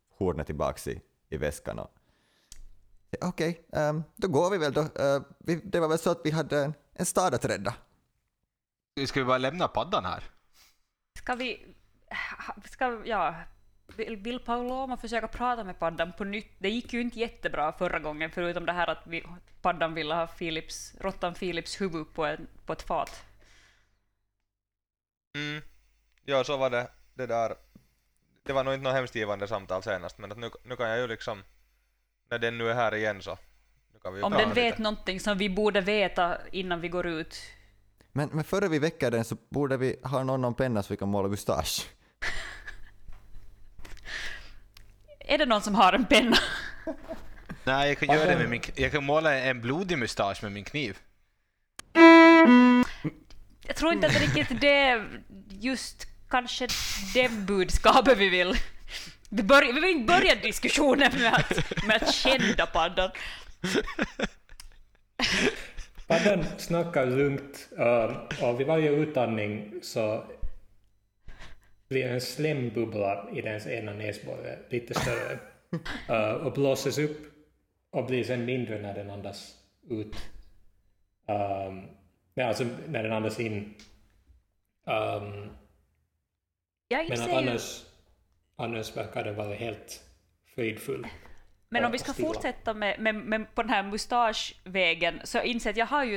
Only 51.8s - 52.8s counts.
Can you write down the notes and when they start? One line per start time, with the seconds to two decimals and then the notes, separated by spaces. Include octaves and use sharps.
51.97 E4
52.48 B3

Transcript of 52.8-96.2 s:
Jag tror inte att det riktigt det är just kanske det budskapet vi vill. Vi, börjar, vi vill inte börja diskussionen med att, med att kända paddan. Paddan snackar lugnt uh, och vid varje utandning så blir en slembubbla i dens ena näsborre lite större uh, och blåses upp och blir sen mindre när den andas ut. Um, nej, alltså när den andas in. Um, men att annars, annars verkar den vara helt fridfull. men om vi ska stilla. fortsätta med, med, med på den här mustaschvägen så inser jag att jag har ju